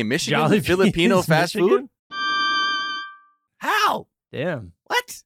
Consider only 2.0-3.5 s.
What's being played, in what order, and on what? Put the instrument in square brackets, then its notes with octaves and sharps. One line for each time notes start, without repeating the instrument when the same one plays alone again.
[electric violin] D6 G6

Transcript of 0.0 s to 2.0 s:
in Michigan. Jollibee Filipino fast food.